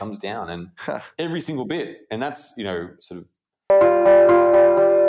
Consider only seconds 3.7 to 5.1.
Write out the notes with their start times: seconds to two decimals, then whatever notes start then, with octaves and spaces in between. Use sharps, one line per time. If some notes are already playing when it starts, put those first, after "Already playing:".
Already playing: G3
3.81 F4
4.05 G3
4.29 F4
4.53 G3
4.77 G3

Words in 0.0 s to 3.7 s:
comes down, and every single bit, and that's you know sort of